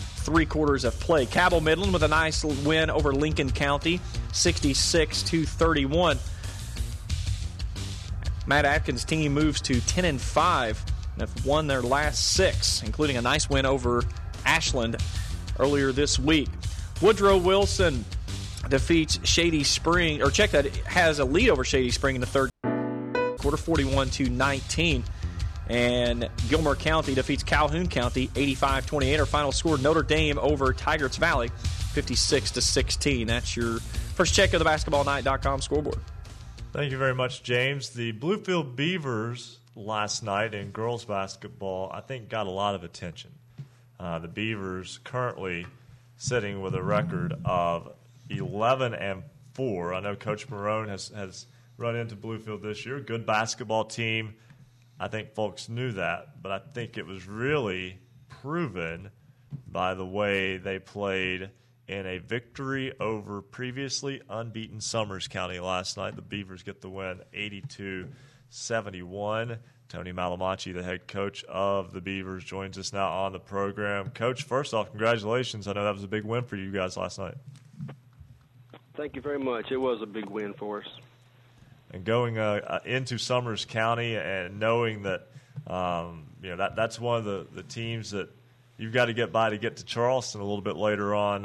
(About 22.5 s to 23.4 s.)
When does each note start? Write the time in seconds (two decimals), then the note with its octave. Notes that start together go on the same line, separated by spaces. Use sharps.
22.64 B2 A3 D4
23.15 B4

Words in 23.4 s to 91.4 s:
quarter, 41 to 19. And Gilmer County defeats Calhoun County 85 28. Our final score Notre Dame over Tygarts Valley 56 to 16. That's your first check of the basketballnight.com scoreboard. Thank you very much, James. The Bluefield Beavers last night in girls basketball, I think, got a lot of attention. Uh, the Beavers currently sitting with a record of 11 and 4. I know Coach Marone has, has run into Bluefield this year. Good basketball team. I think folks knew that, but I think it was really proven by the way they played in a victory over previously unbeaten Summers County last night. The Beavers get the win 82 71. Tony Malamachi, the head coach of the Beavers, joins us now on the program. Coach, first off, congratulations. I know that was a big win for you guys last night. Thank you very much. It was a big win for us and going uh, uh, into Summers County and knowing that um, you know that that's one of the, the teams that you've got to get by to get to Charleston a little bit later on.